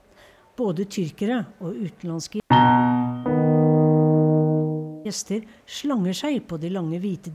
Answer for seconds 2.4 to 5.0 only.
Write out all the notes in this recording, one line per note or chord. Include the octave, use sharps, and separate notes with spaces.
B2 A#5 G7
D#3 B3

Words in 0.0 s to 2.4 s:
Både tyrkere og utenlandske